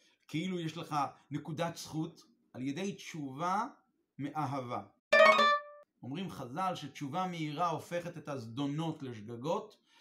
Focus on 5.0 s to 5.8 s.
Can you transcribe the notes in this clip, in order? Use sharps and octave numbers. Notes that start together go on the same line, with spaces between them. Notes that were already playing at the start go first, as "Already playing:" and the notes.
D5
D#5
C#6
D#6
D5